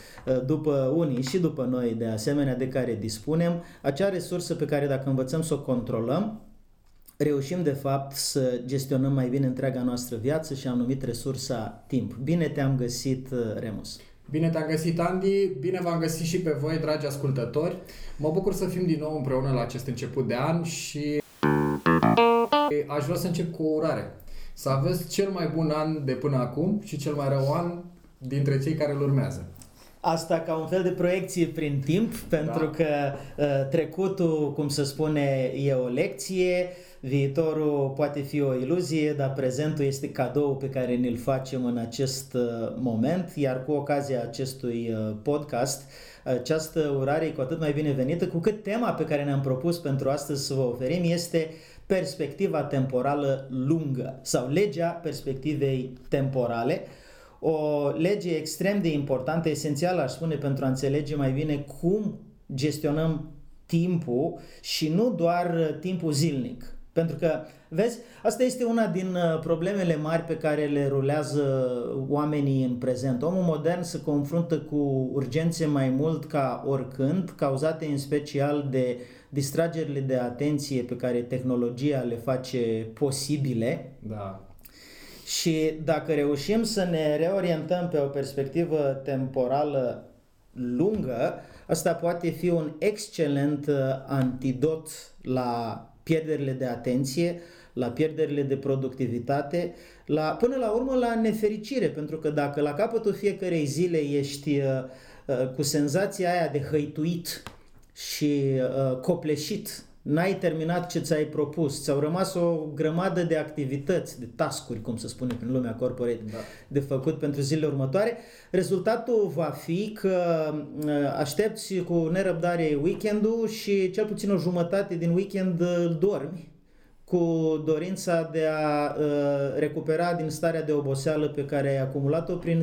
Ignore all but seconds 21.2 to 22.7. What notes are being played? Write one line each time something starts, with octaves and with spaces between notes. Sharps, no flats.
D2
E2
A1
A#3
D4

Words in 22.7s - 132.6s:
aș vrea să încep cu o urare. Să aveți cel mai bun an de până acum și cel mai rău an dintre cei care îl urmează. Asta ca un fel de proiecție prin timp, pentru da. că uh, trecutul, cum se spune, e o lecție, viitorul poate fi o iluzie, dar prezentul este cadou pe care ne-l facem în acest uh, moment, iar cu ocazia acestui uh, podcast, această urare e cu atât mai binevenită, cu cât tema pe care ne-am propus pentru astăzi să vă oferim este perspectiva temporală lungă sau legea perspectivei temporale, o lege extrem de importantă, esențială, aș spune, pentru a înțelege mai bine cum gestionăm timpul și nu doar timpul zilnic. Pentru că, vezi, asta este una din uh, problemele mari pe care le rulează oamenii în prezent. Omul modern se confruntă cu urgențe mai mult ca oricând, cauzate în special de distragerile de atenție pe care tehnologia le face posibile. Da. Și dacă reușim să ne reorientăm pe o perspectivă temporală lungă, asta poate fi un excelent uh, antidot la pierderile de atenție, la pierderile de productivitate, la, până la urmă la nefericire, pentru că dacă la capătul fiecarei zile ești uh, uh, cu senzația aia de hăituit și uh, copleșit n-ai terminat ce ți-ai propus, ți-au rămas o grămadă de activități, de tascuri, cum se spune prin lumea corporate, da. de făcut pentru zilele următoare, rezultatul va fi că uh, aștepți cu nerăbdare weekendul și cel puțin o jumătate din weekend îl dormi cu dorința de a uh, recupera din starea de oboseală pe care ai acumulat-o prin